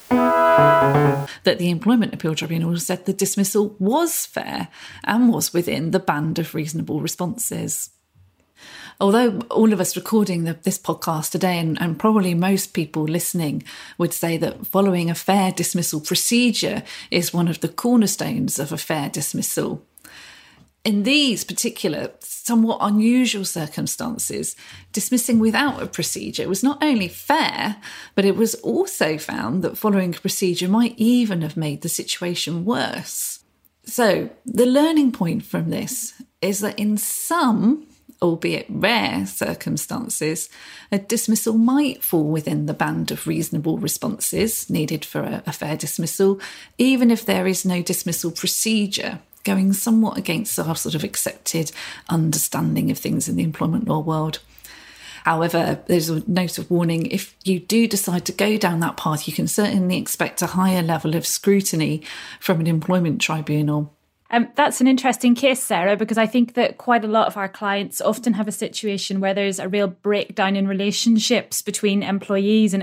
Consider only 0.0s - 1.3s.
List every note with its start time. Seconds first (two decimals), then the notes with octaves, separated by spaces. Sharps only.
0.11 B3 E4 G#4 B4 E5
0.58 D3
0.82 C#3
0.94 D3
1.05 C#3